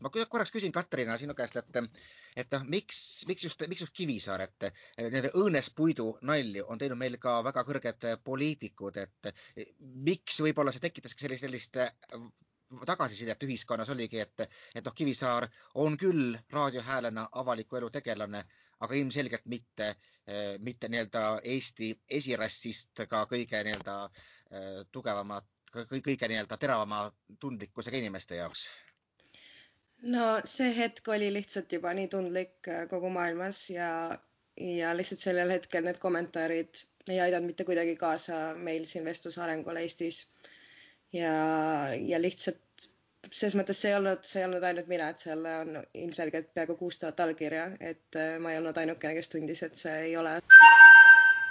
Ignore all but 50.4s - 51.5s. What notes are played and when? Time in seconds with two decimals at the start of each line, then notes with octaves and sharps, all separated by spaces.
50.50 G6
50.60 A#5
50.70 G6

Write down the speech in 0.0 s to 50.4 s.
ma korraks küsin Katrina sinu käest, et, et noh, miks, miks just, miks just Kivisaar, et nende õõnespuidu nalju on teinud meil ka väga kõrged poliitikud, et miks võib-olla see tekitaski sellist, sellist tagasisidet ühiskonnas oligi, et, et noh, Kivisaar on küll raadiohäälena avaliku elu tegelane, aga ilmselgelt mitte, mitte nii-öelda Eesti esirassist ka kõige nii-öelda tugevama, kõige nii-öelda teravama tundlikkusega inimeste jaoks. No see hetk oli lihtsalt juba nii tundlik kogu maailmas ja, ja lihtsalt sellel hetkel need kommentaarid ei aidanud mitte kuidagi kaasa meil siin vestluse arengule Eestis. Ja, ja lihtsalt selles mõttes see ei olnud, see ei olnud ainult mina, et seal on ilmselgelt peaaegu kuus tuhat allkirja, et äh, ma ei olnud ainukene, kes tundis, et see ei ole